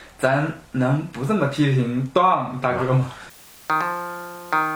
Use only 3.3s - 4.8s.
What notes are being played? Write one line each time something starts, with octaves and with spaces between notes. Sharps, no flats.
D#3
F3
D#3